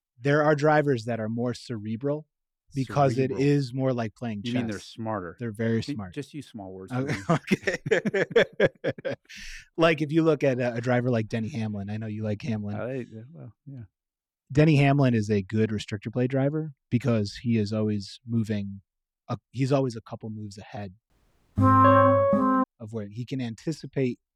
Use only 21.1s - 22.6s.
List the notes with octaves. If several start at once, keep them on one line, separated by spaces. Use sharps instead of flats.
G#2 C4
C#5
G#3 C4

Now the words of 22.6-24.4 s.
of where he can anticipate